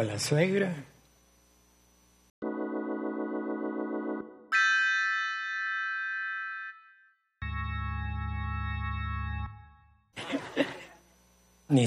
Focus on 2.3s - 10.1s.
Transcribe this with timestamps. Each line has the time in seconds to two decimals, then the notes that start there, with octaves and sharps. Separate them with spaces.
2.42 A3 C#4 D#4 F#4 B4
4.52 E6 G6 A6 B6 D#7
7.42 D2 G#2 G#5 C#6 E6 A#6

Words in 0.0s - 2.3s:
a la suegra.